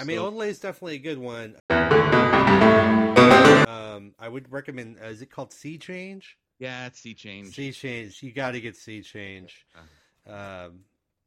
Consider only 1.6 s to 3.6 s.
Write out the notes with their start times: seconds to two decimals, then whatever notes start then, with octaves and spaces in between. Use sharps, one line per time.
1.70 E2 E3
1.91 D2 D3
2.12 B2
2.33 C2 C3
2.47 G2 G3
2.61 A2 A3
3.16 B2 B3
3.30 C3 C4
3.45 D3 D4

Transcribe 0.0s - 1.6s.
I mean, Odelay is definitely a good one.